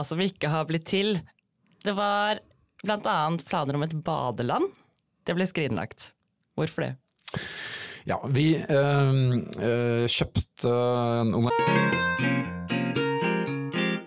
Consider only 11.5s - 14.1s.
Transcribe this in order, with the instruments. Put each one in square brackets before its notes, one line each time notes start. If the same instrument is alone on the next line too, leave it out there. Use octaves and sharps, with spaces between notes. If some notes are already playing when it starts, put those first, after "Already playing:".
Already playing: [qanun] A#4
C#5
[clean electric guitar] C#3 F3 G#3 C#4
[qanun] C5
[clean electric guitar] F2 [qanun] C5
[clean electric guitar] C3 F3 A#3 C#4
F2
C3 F3 A#3 C#4
[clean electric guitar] C#3 [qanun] A#4
[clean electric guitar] F3 G#3 C4 G4
C#3
F3 G#3 C4 G4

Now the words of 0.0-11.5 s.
som ikke har blitt til. Det var bl.a. planer om et badeland. Det ble skrinlagt. Hvorfor det? Ja, vi øh, kjøpte Når